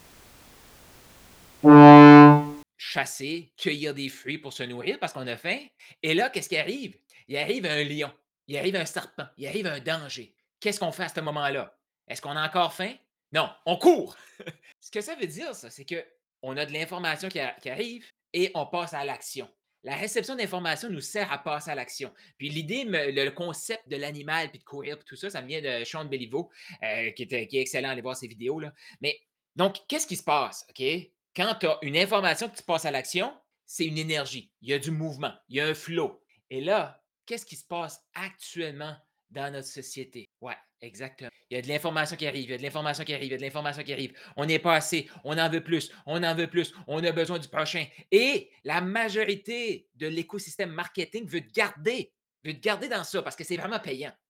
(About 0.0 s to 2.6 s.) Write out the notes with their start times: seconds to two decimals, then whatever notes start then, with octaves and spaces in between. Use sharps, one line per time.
1.65 D3